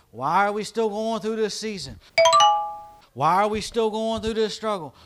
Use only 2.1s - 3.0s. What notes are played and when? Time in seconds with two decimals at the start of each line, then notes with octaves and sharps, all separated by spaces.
2.18 E5
2.25 B5
2.33 D6
2.40 G#5